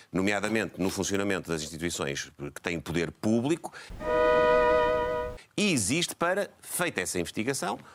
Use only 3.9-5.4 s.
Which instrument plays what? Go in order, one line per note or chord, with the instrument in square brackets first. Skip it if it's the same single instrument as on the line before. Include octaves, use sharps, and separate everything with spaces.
[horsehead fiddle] B4 D#5